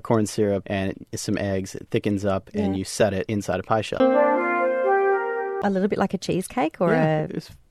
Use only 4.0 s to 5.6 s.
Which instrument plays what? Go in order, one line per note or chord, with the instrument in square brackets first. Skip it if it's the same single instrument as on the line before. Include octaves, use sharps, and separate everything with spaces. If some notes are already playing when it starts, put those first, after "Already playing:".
Already playing: [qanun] A#3 C4 [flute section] C5
[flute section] D4
F4
C5
G4
A#4
G4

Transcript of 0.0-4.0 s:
corn syrup and some eggs. It thickens up, and you set it inside a pie shell.